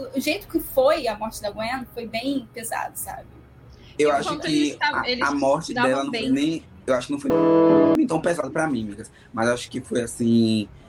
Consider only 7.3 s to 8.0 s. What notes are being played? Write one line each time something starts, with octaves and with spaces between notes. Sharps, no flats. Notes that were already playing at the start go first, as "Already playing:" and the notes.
Already playing: D3 E3 G#3 D4
D3 G#3 D4